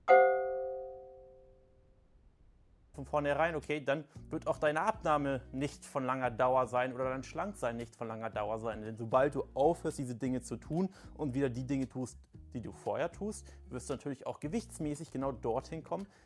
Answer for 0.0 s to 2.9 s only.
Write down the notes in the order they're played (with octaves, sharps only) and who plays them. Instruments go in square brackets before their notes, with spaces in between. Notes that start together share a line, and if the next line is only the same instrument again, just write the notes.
[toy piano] G4 C5 F5 F#5 D6 D#6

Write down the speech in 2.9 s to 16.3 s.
von vornherein, okay, dann wird auch deine Abnahme nicht von langer Dauer sein oder dein Schlanksein nicht von langer Dauer sein. Denn sobald du aufhörst, diese Dinge zu tun und wieder die Dinge tust, die du vorher tust, wirst du natürlich auch gewichtsmäßig genau dorthin kommen,